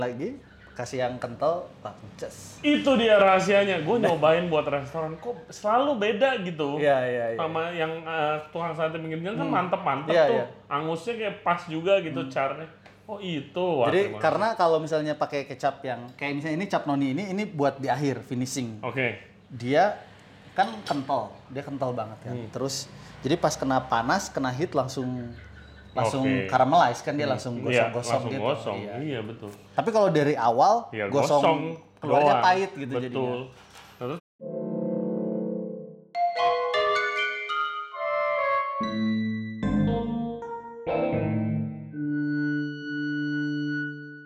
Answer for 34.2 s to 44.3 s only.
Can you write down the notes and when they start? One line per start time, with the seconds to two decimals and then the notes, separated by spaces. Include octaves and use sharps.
34.43 D#3 E3 F#3 A3 B4 C5
36.15 F5
36.36 B4 E5 F5 G#5 C6 C#6
36.74 G#4 D#5 D6 A6 C7
36.95 F#6 C#7
37.16 C7 D7 G7
37.49 D#6 F6 F#7
37.94 D5 E5 C6
38.37 C#5
38.81 A2 B6
39.63 G#1 D3 C5 A6
39.87 A#3
40.42 A#4
40.87 E3 A#3 C4 D4 E4 E6
41.12 A2 D#3
41.93 D3 F#6
42.83 D3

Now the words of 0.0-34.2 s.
lagi, kasih yang kental, ces. Itu dia rahasianya. Gue nyobain buat restoran kok selalu beda gitu. Iya, iya, iya. Sama yang eh, tukang sate pinggir jalan kan mantep-mantep Iya, tuh. iya. Angusnya kayak pas juga gitu caranya. Oh itu. Wah, Jadi karena kalau misalnya pakai kecap yang kayak misalnya ini cap noni ini ini buat di akhir finishing. Oke. Dia kan kental, dia kental banget kan. Hmm. Terus jadi pas kena panas, kena heat langsung langsung Oke. caramelize kan dia langsung Iya, gosong-gosong gitu. gosong. Iya. Iya, betul. Tapi kalau dari awal Ya, gosong, gosong, keluarnya doang. pahit gitu Betul. jadinya. Terus